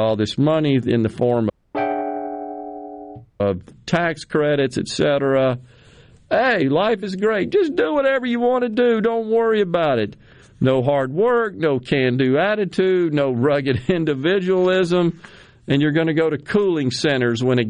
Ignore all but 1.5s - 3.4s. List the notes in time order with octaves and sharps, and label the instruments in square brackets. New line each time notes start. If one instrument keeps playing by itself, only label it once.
[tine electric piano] D4 G#4 C#5 E5 F#5 G5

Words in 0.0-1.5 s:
all this money in the form